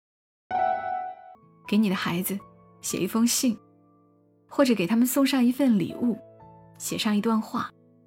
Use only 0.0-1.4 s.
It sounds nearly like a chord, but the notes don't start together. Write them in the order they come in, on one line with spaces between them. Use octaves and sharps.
F#5 G5 E5